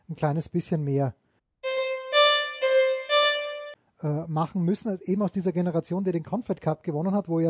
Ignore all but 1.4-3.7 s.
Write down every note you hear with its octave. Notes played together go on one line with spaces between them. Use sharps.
C5
D5
C5
D5